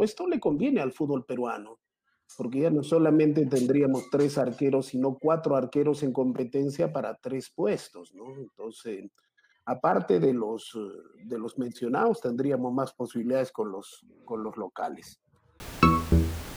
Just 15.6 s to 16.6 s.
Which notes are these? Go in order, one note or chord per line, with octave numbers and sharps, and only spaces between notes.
E2 C#6 E6
E2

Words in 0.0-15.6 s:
Esto le conviene al fútbol peruano, porque ya no solamente tendríamos tres arqueros, sino cuatro arqueros en competencia para tres puestos, ¿no? Entonces, aparte de los, de los mencionados, tendríamos más posibilidades con los, con los locales.